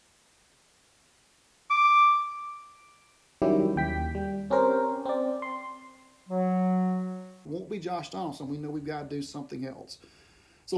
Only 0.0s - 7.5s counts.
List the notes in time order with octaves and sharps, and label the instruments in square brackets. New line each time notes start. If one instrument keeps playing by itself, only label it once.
[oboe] D6
[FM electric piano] D#3 F#3 G3 C#4 E4 G4
D#2 G5 B6
G3
C4 C#4 G4 A#4 C5
C4 D5
C6
[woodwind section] F#3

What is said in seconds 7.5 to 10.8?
won't be Josh Donaldson. We know we've got to do something else. So,